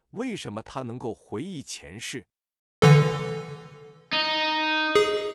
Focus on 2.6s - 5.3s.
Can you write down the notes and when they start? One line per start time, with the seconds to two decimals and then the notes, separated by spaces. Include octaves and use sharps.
2.82 D3 E3 A4
4.13 D#4
4.95 G#4